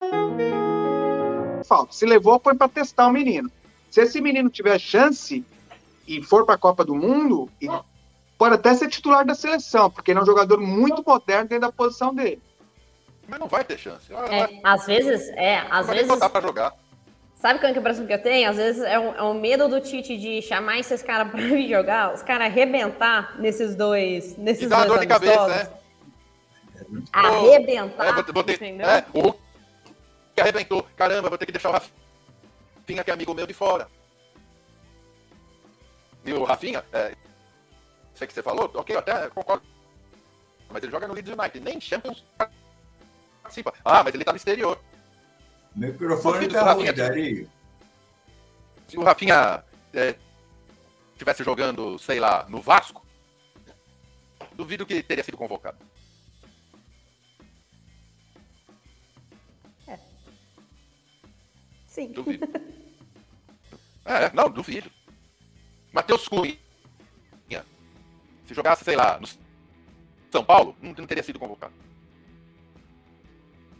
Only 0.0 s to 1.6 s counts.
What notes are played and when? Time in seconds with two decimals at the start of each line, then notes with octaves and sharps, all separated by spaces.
0.02 F#4
0.12 E3 G#4
0.29 A#3
0.38 A#4
0.48 A#3 G#4
0.65 E3
0.84 C#4
1.01 C#4
1.20 A#2
1.37 A#1